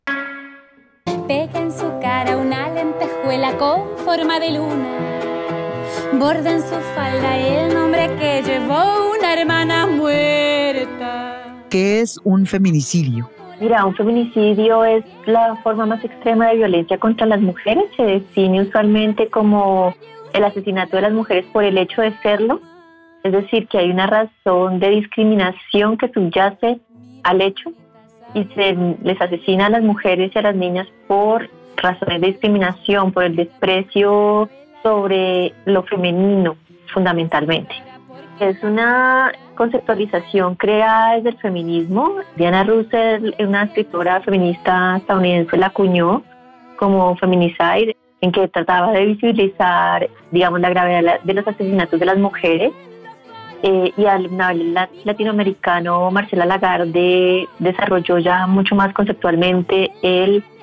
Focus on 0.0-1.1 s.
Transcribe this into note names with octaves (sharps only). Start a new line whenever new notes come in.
C#4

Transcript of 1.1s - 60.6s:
Su cara una lentejuela con forma de luna. Borda en su falda el nombre que llevó una hermana muerta. ¿Qué es un feminicidio? Mira, un feminicidio es la forma más extrema de violencia contra las mujeres. Se define usualmente como el asesinato de las mujeres por el hecho de serlo. Es decir, que hay una razón de discriminación que subyace al hecho y se les asesina a las mujeres y a las niñas por razones de discriminación, por el desprecio sobre lo femenino, fundamentalmente. Es una conceptualización creada desde el feminismo. Diana Russell, una escritora feminista estadounidense, la acuñó como Feminicide, en que trataba de visibilizar, digamos, la gravedad de los asesinatos de las mujeres. Eh, y al latinoamericano Marcela Lagarde desarrolló ya mucho más conceptualmente el